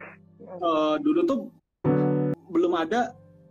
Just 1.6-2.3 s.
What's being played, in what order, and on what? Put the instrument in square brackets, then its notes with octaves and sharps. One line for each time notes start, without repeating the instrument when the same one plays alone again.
[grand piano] D3 F#3 B3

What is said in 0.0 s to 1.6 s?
eh, dulu tuh